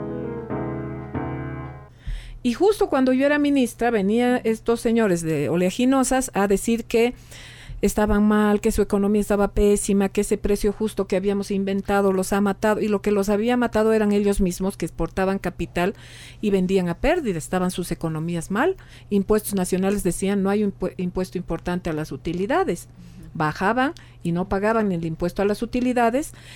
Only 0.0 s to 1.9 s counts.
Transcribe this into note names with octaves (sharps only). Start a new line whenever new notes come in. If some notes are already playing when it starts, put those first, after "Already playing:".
Already playing: D2 C3 E3 G#3
B3
A#3
A3
D2 C3 E3 G#3
D2 C3 E3